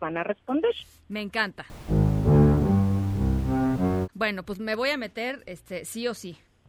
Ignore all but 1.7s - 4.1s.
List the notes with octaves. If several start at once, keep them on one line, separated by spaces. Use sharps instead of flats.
G#1
D2
G2
C2
C3
F#2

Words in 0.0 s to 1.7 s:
van a responder. Me encanta.